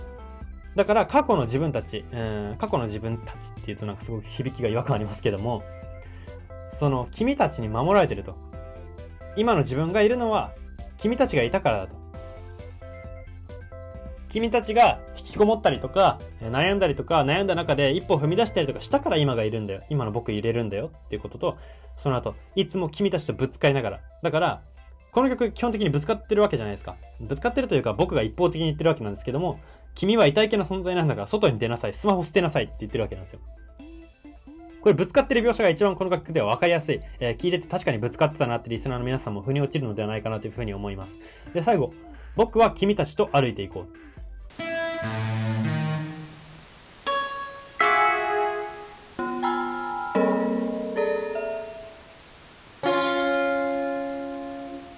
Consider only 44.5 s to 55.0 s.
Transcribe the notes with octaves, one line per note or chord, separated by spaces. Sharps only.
E4
A2
D#3
C#5
F4 F#4 G#4 E5 D6
B3 F4
G5 G#5 A#5 B5 E6 F6
G3 A#3 C4 A4 A#4 D#5
G#4 A4 D5 A#5
E5
C#4 F4